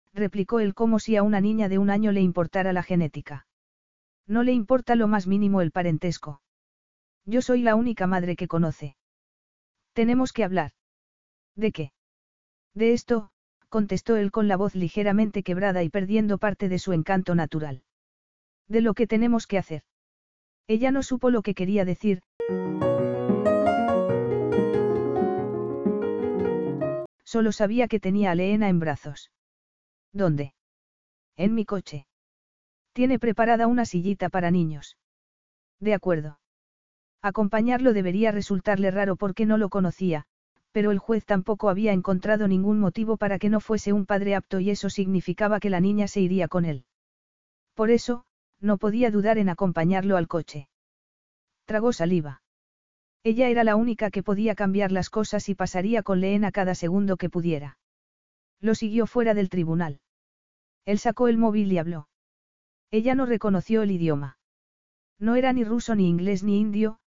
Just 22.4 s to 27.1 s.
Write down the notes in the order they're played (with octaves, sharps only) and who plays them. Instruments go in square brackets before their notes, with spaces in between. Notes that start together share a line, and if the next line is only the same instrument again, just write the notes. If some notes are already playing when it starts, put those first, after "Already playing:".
Already playing: [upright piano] A#4
F#3
D#3
B2 C#5
B2
B3
G#3
G#2 D#5
C#4 F5
A#3
C#5
F#3
B2 A#4
B2
G#4
D#4
A#4
G#3
B2 G#4
F4
G#4
C#4
F#4
G#3
B2 G#4
F4
C#4
G#3
G#2 A#4
B3 G#4
F#3
G#4
A#4
D#3
C#3
F4 D#5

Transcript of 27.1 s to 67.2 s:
solo sabía que tenía a Leena en brazos. ¿Dónde? En mi coche. Tiene preparada una sillita para niños. De acuerdo. Acompañarlo debería resultarle raro porque no lo conocía, pero el juez tampoco había encontrado ningún motivo para que no fuese un padre apto y eso significaba que la niña se iría con él. Por eso, no podía dudar en acompañarlo al coche. Tragó saliva. Ella era la única que podía cambiar las cosas y pasaría con Leena cada segundo que pudiera. Lo siguió fuera del tribunal. Él sacó el móvil y habló. Ella no reconoció el idioma. No era ni ruso ni inglés ni indio,